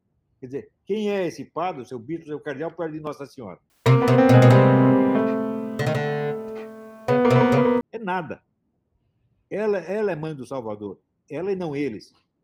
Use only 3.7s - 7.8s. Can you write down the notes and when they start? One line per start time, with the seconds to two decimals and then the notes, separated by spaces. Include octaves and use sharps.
3.86 C3 A#3
4.02 B3
4.08 C3
4.18 C4
4.29 B2
4.34 G#3
4.42 B2
4.50 C3 G3
5.15 A3
5.79 D3
5.86 D#3
5.95 D3
7.08 C#3 B3
7.25 A#3
7.30 C3
7.36 B3
7.41 A#3
7.52 C#3
7.57 B3
7.65 A#3